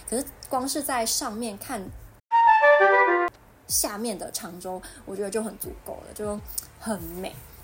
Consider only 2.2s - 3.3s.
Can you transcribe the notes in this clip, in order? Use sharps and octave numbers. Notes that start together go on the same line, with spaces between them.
A#5
A5
D5
G4
B4
F4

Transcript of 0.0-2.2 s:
可是光是在上面看。